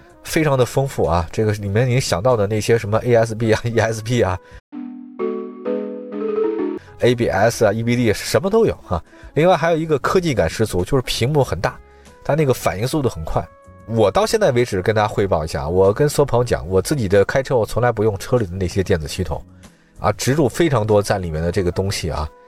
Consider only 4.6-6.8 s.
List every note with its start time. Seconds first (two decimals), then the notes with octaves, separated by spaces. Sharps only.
4.72 G#3 B3 D4
5.19 G#3 B3 D4 F#4 A4
5.65 G#3 B3 D4 G#4 B4
6.12 G#3 D4 G#4
6.21 A4
6.28 G#4
6.36 A4
6.44 E4 G#4
6.59 G#3 D4 F#4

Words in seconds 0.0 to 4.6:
非常的丰富啊，这个里面你想到的那些什么 ASB 啊、ESP 啊、